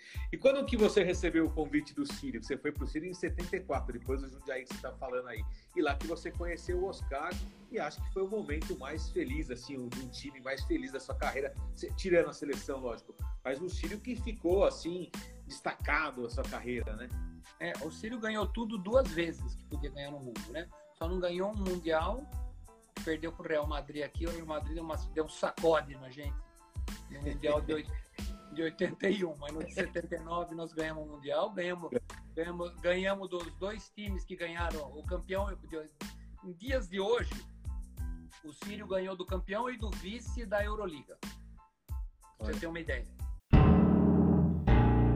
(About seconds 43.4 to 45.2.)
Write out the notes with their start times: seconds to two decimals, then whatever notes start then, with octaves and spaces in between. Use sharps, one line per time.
43.53 E2 D3 F#3 A3
44.67 A#1 D3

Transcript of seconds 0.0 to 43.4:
E quando que você recebeu o convite do Sírio? Você foi para o Sírio em 74, depois do Jundiaí que você está falando aí. E lá que você conheceu o Oscar e acho que foi o momento mais feliz, assim, um, um time mais feliz da sua carreira, tirando a seleção, lógico. Mas o Sírio que ficou, assim, destacado a sua carreira, né? É, o Sírio ganhou tudo duas vezes que podia ganhar no mundo, né? Só não ganhou um Mundial, perdeu para o Real Madrid aqui, o Real Madrid deu, uma, deu um sacode na gente. No Mundial de de 81, mas no de 79 nós ganhamos o Mundial, ganhamos, ganhamos, ganhamos dos dois times que ganharam o campeão. Em dias de hoje, o Sírio ganhou do campeão e do vice da Euroliga. Pra você ter uma ideia.